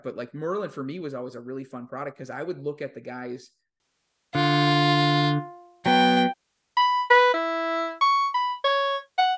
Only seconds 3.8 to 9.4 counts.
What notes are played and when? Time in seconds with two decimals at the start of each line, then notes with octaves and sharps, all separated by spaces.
4.35 D3 F4
5.86 F#3 B3 G5
6.77 B5
7.10 B4
7.34 E4
8.01 C#6
8.34 B5
8.64 C#5
9.18 F#5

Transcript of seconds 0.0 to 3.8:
But like Merlin for me was always a really fun product because I would look at the guys